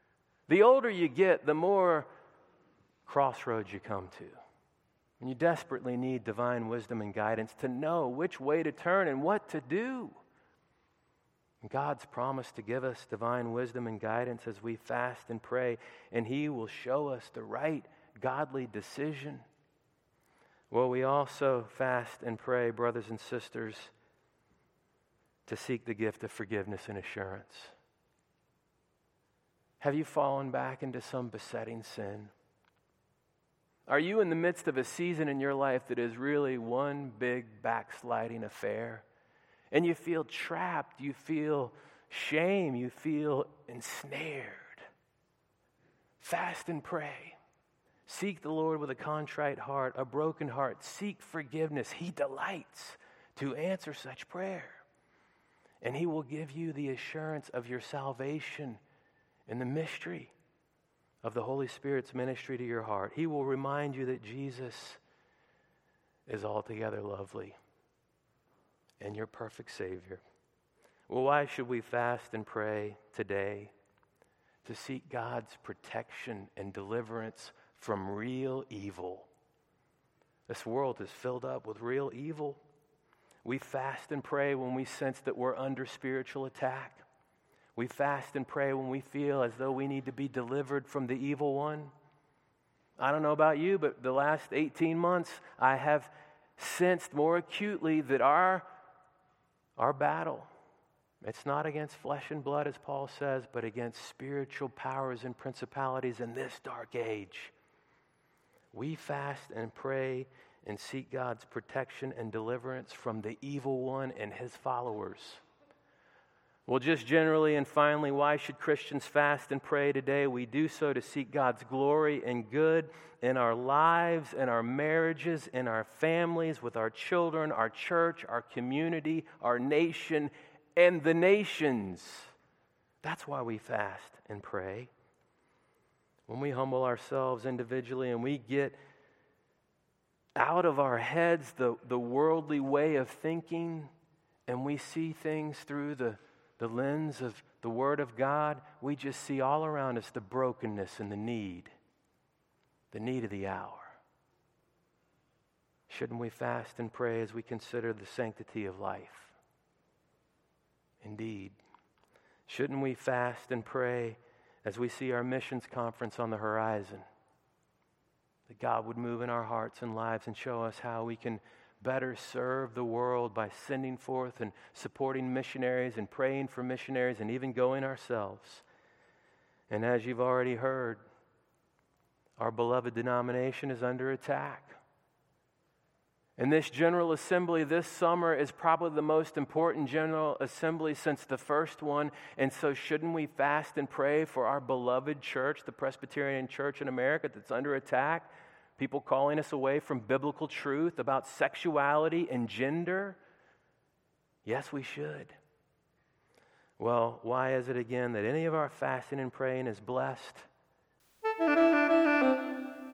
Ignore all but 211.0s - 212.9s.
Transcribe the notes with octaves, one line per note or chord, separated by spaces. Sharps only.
A4
E4
D4
E4
D4
E4
D4
C4